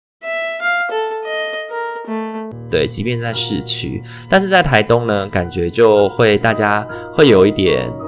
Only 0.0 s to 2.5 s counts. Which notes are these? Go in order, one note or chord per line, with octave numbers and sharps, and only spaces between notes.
E5
F5
A4
D#5
A#4
A3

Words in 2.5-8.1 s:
对，即便在市区，但是在台东呢，感觉就会大家会有一点。